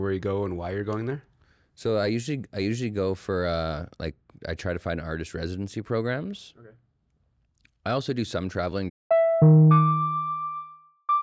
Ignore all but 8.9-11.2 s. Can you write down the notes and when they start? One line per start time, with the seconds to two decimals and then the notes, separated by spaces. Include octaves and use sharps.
9.11 E5
9.42 D#3
9.71 D6
11.09 D6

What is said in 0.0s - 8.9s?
where you go and why you're going there? So I usually I usually go for uh, like I try to find artist residency programs. Okay. I also do some traveling